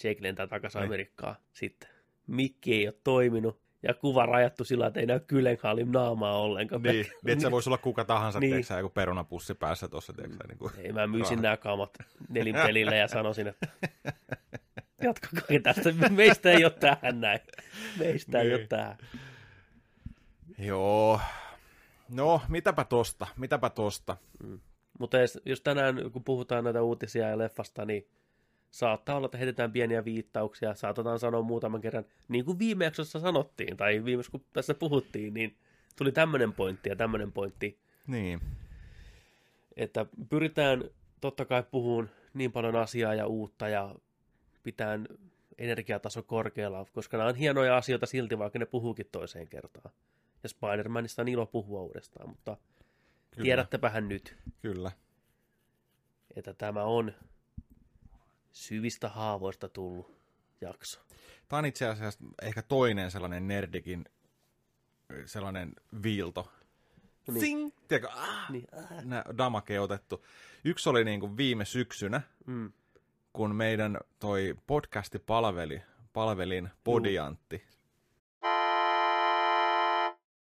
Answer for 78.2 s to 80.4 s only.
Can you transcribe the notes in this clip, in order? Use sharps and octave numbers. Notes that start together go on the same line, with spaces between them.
F4 A4 D#5 G5 B5 C6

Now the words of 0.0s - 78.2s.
Jake lentää takaisin Niin. Amerikkaan. Sitten. Mikki ei ole toiminut. Ja kuva rajattu sillä, että ei näy Gyllenhaalin naamaa ollenkaan. Niin, niin että se voisi olla kuka tahansa, Niin. tiedätkö, joku perunapussi päässä tuossa, niin kuin, Ei, mä myisin Rahat. nämä kaamat nelinpelille ja sanoisin, että jatkakaa tästä. Meistä ei ole tähän näin. Meistä ei Niin. ole tähän. Joo. No, mitäpä tosta, mitäpä tosta. Mutta jos, jos tänään, kun puhutaan näitä uutisia ja leffasta, niin saattaa olla, että heitetään pieniä viittauksia. Saatetaan sanoa muutaman kerran, niin kuin viime jaksossa sanottiin, tai viimeksi kun tässä puhuttiin, niin tuli tämmöinen pointti ja tämmöinen pointti, Niin, että pyritään totta kai puhumaan niin paljon asiaa ja uutta ja pitään energiataso korkealla, koska nämä on hienoja asioita silti, vaikka ne puhuukin toiseen kertaan. Ja Spider-Manista on ilo puhua uudestaan, mutta Kyllä. tiedättepähän nyt, kyllä. että tämä on syvistä haavoista tullut jakso. Tämä on itse asiassa ehkä toinen sellainen nerdikin sellainen viilto. Niin. Sing! Tiedätkö, ah, Niin, nää damake otettu. Yksi oli niin kuin viime syksynä, mm, kun meidän toi podcasti palveli, palvelin Podiantti,